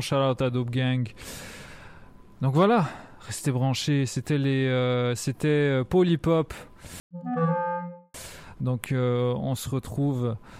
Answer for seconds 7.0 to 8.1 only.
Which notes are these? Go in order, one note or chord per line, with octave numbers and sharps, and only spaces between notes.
F3
B3
E3
F3